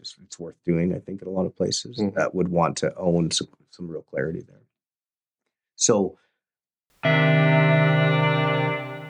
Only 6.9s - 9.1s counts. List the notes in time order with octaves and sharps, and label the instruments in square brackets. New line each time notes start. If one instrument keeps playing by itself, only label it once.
[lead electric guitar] C3 [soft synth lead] D#3 [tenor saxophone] D4 [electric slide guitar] E5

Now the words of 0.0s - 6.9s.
just it's worth doing. I think in a lot of places mm-hmm. that would want to own some some real clarity there. So,